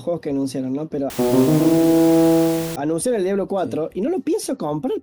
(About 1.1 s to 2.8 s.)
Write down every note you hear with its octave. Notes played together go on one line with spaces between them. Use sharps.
B2
C3
D#3
E3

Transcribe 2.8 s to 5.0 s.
anunciaron el Diablo 4 y no lo pienso comprar